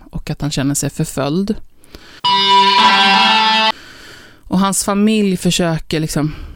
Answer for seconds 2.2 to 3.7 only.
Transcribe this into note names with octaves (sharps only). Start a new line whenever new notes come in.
G3
A3
G3
A3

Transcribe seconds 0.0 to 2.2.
och att han känner sig förföljd.